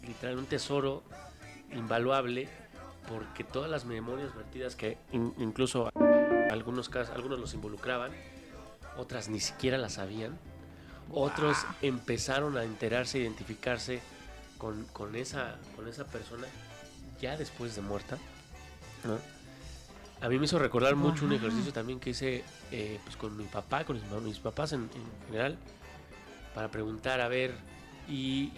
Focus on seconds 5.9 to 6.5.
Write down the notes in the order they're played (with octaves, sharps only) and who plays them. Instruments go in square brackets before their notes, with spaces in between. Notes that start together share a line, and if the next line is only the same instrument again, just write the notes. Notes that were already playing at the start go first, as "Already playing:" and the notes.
[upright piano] D#4
[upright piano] D4 [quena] D5
[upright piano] F4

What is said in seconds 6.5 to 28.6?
algunos casos, algunos los involucraban, otras ni siquiera las sabían, otros empezaron a enterarse, a identificarse con, con esa, con esa persona ya después de muerta. ¿no? A mí me hizo recordar mucho un ejercicio también que hice eh, pues con mi papá, con mis, mis papás en, en general, para preguntar, a ver, ¿y,